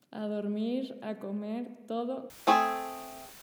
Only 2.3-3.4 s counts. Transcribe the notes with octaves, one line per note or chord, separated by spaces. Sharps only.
A3 C4 G#4 A4